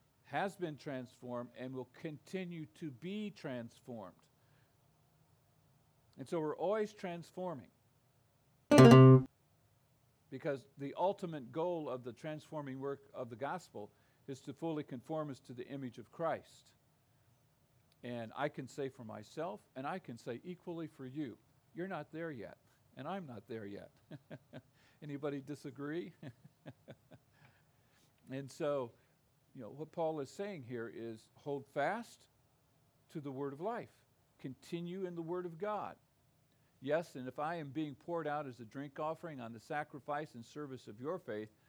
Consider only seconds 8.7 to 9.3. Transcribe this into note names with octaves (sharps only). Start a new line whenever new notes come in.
D4
C3
A#3
C3